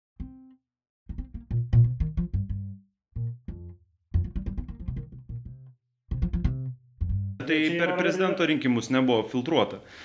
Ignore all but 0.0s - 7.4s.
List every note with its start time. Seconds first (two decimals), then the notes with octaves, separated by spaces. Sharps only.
0.20 C4
1.09 D#4
1.18 C4
1.34 A#3
1.51 A#2
1.73 A#2
1.84 C3
2.00 D#3
2.17 F3
2.34 G2
2.49 G2
3.16 A#2
3.48 F2
4.14 F2
4.24 F3
4.36 G3
4.46 G3
4.58 C4
4.68 A#3
4.80 F3
4.88 C3
4.96 D#3
5.12 C3
5.29 A#2
5.45 C3
6.11 C3
6.22 F3
6.33 F3
6.44 C3
7.01 F2
7.09 G2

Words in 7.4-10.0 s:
Bet tai čia per yra- prezidento rinkimus nebuvo filtruota.